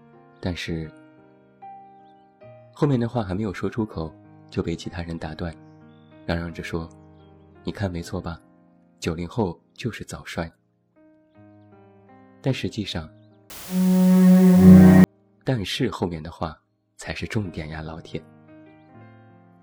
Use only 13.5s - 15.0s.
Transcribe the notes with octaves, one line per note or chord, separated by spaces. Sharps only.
F#3
F#2 D#3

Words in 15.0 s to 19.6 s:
但是后面的话。才是重点呀，老铁！